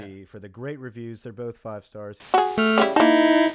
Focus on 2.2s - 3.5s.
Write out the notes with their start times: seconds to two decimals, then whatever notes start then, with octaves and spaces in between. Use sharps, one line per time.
2.34 F#4 G#4
2.58 A3 F6
2.78 C#3 G3 E4
2.96 A#3 D#4 E4 A5